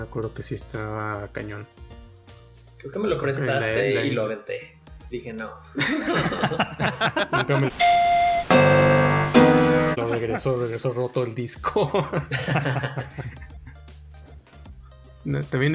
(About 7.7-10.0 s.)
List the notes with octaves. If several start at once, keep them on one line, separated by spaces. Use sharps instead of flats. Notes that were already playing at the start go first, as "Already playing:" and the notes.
F5
G1 E2 C5
F2 D#3 B3 B4